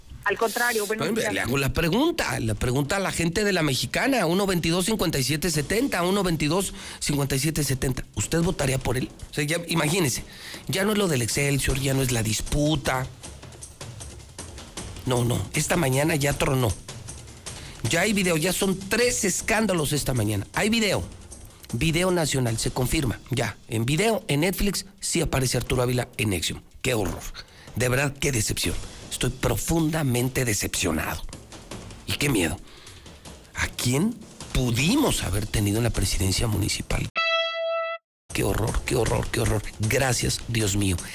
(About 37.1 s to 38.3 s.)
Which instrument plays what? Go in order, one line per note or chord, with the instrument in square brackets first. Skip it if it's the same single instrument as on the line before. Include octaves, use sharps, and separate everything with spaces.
[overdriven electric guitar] E5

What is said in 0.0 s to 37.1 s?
Al contrario, bueno, le hago la pregunta, la pregunta a la gente de la mexicana, 122-5770, 122-5770. ¿Usted votaría por él? O sea, ya, imagínese, ya no es lo del Excelsior, ya no es la disputa. No, no, esta mañana ya tronó. Ya hay video, ya son tres escándalos esta mañana. Hay video, video nacional, se confirma, ya. En video, en Netflix, sí aparece Arturo Ávila en Nexium. Qué horror. De verdad, qué decepción. Estoy profundamente decepcionado. Y qué miedo. ¿A quién pudimos haber tenido en la presidencia municipal?